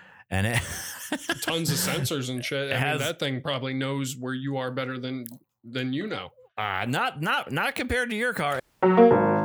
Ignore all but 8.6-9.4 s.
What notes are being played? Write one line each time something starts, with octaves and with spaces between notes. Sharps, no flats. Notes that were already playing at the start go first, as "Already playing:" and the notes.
F#3
A#3
G#1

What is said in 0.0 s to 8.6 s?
And it Tons of sensors and shit. I has- mean, that thing probably knows where you are better than than you know. Uh, not not not compared to your car.